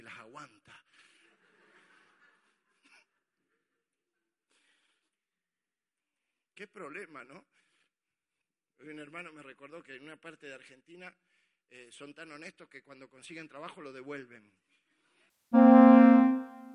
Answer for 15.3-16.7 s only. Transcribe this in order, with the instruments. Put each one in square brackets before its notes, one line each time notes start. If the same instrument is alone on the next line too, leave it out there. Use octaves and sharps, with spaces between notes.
[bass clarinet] A#3 [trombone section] C4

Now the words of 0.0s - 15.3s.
las aguanta. Qué problema, ¿no? Un hermano me recordó que en una parte de Argentina eh, son tan honestos que cuando consiguen trabajo lo devuelven.